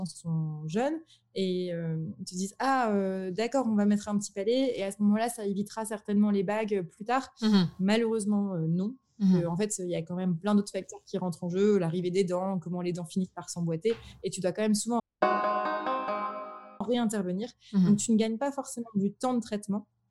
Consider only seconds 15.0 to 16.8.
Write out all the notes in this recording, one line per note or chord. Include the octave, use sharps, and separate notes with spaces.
G#3 F#4
G#3
D#4
C4
G#3